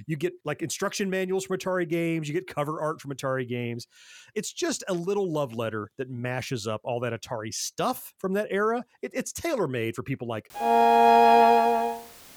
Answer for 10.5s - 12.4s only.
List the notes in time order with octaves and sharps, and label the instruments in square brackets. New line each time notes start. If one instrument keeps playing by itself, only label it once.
[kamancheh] A#3 G#5